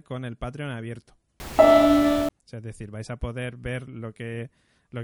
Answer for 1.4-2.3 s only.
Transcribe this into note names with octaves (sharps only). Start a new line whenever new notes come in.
D4 E5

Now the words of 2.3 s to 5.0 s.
Es decir, vais a poder ver lo que, lo